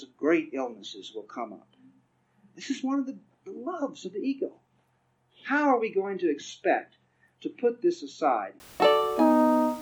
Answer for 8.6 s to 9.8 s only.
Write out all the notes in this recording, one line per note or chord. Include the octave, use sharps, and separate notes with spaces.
F#4 A4 D5
B3 D#4 G#5